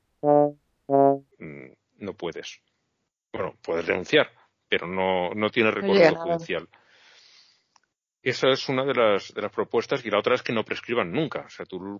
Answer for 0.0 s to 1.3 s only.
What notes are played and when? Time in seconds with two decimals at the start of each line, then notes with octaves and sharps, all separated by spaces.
0.23 D3
0.90 C#3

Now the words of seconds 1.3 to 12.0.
mm, no puedes. Bueno, puedes denunciar, pero no, no tienes recorrido judicial. Esa es una de las, de las propuestas y la otra es que no prescriban nunca. O sea, tú